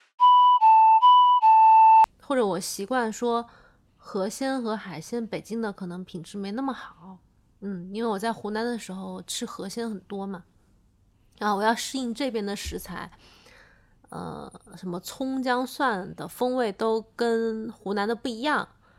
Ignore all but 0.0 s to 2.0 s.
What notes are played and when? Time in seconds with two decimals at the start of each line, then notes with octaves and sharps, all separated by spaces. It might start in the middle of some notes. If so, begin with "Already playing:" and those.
0.20 B5
0.60 A5
1.01 B5
1.41 A5